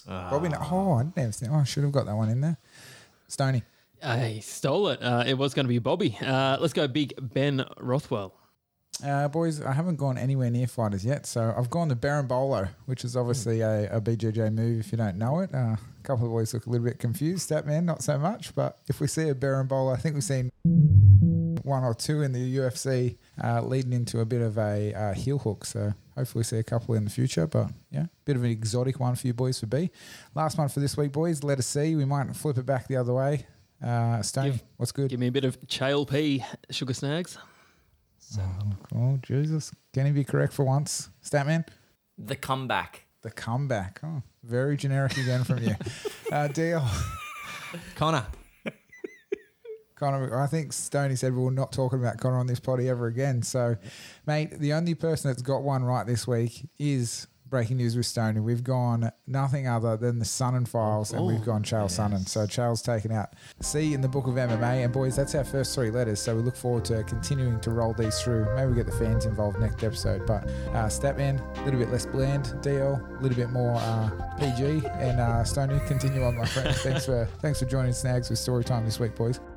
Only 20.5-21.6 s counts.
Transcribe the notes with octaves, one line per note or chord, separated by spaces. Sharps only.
E3
D3
G2
G2
E3